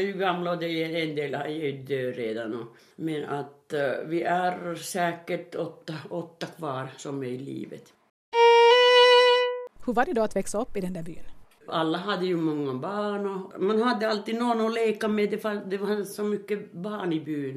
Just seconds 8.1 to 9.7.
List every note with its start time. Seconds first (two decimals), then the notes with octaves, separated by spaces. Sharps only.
8.35 A#4
8.71 B4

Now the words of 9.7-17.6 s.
Hur var det då att växa upp i den där byn? Alla hade ju många barn och man hade alltid någon att leka med. Det var, det var så mycket barn i byn.